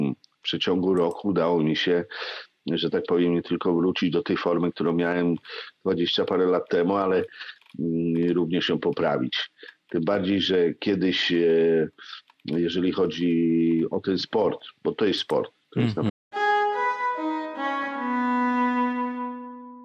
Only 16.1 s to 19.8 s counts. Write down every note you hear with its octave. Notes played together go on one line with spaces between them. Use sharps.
G#4
B4
D#4
C#4
B3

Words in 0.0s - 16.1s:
w przeciągu roku udało mi się, że tak powiem, nie tylko wrócić do tej formy, którą miałem 20 parę lat temu, ale mm, również ją poprawić. Tym bardziej, że kiedyś, e, jeżeli chodzi o ten sport, bo to jest sport, to jest mm -hmm.